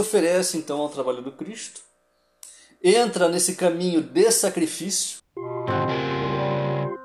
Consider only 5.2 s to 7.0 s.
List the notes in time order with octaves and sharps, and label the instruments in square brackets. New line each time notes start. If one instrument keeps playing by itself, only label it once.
[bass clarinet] B2 [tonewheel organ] F4 G4 C6
[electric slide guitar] G#2 D3 D#3 [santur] C4 F#5
[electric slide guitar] C#3 G#4 A#4
[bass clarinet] C2
G3